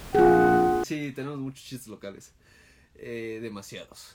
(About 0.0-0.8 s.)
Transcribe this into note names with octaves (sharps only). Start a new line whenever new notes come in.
A#1 F2 F4 G#4 F#5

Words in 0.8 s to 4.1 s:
Sí, tenemos muchos chistes locales. Eh, demasiados.